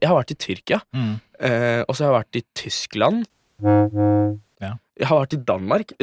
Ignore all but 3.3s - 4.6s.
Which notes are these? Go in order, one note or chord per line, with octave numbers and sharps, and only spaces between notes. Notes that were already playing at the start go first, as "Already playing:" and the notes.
G#2
G#2